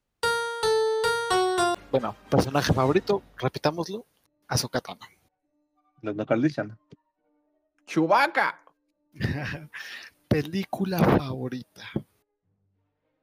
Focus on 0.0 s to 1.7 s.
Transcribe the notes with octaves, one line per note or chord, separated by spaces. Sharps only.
A#4
A4
A#4
F#4
F4